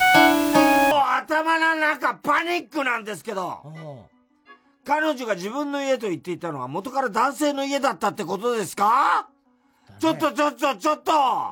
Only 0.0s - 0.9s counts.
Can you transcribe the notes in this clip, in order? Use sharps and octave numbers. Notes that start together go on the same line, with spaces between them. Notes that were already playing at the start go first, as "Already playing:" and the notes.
Already playing: F#5
D4 E4
C#4 D#4 G#5